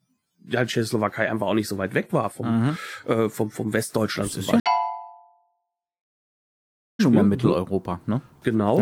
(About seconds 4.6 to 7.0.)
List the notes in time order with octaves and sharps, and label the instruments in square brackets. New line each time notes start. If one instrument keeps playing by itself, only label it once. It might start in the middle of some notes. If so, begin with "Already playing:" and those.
[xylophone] F5 F#5 A5 B5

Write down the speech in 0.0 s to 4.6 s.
ja, die Tschechoslowakei einfach auch nicht so weit weg war vom, mhm. äh, vom, vom Westdeutschland das zum ist Beispiel.